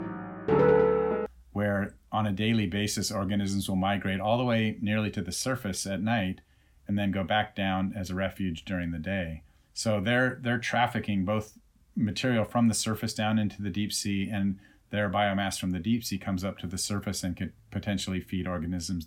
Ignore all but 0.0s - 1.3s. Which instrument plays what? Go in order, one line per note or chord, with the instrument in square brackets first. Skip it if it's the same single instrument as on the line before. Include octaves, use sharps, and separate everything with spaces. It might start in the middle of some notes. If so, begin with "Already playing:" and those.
Already playing: [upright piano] A1 G#2 F#3
[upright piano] D2 D3 F#3 C#4 G#4 [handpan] A4
[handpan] B4
A4
A4
[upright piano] G#3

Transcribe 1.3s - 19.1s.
where on a daily basis organisms will migrate all the way nearly to the surface at night and then go back down as a refuge during the day. So they're they're trafficking both material from the surface down into the deep sea and their biomass from the deep sea comes up to the surface and could potentially feed organisms